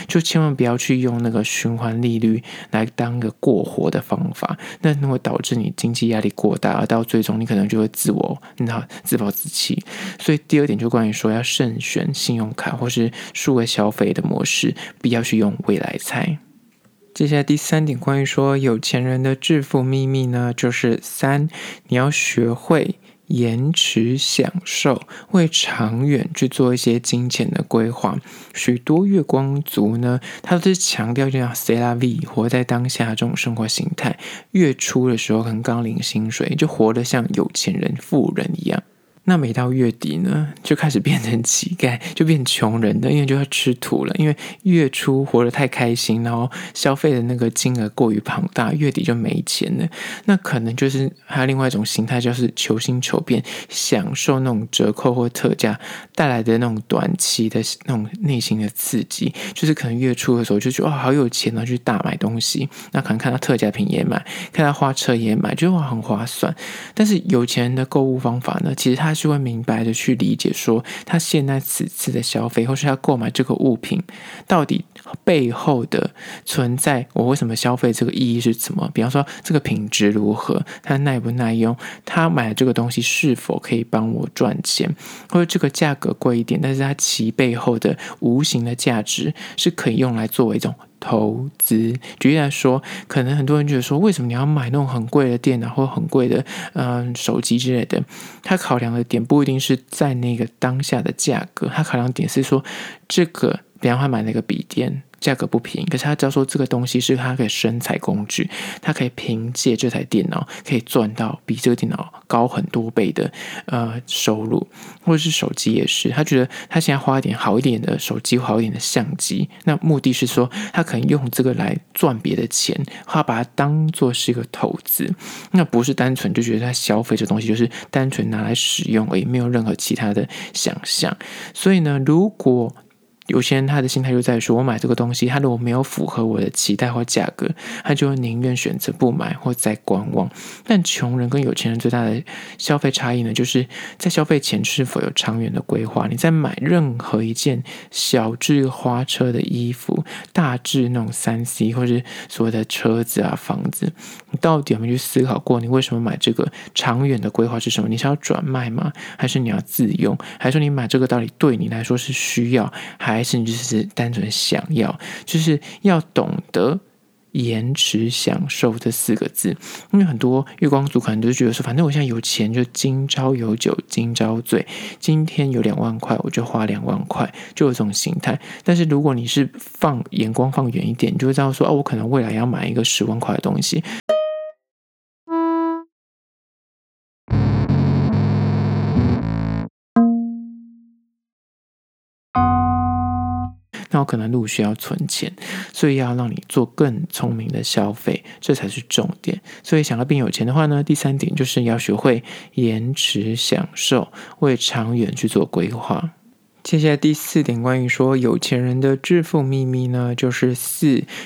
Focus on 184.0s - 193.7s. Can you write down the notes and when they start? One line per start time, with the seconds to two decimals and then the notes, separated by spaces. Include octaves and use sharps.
184.09 D#5
185.30 E4
187.31 B1 G#2 C#3
187.69 F#2 C#3 A3
188.13 G#2 D3
188.95 E2 G2 B2 A#3
189.21 A1
189.96 A#3
192.35 G#1 F#2 B3 F#5 C6 D#6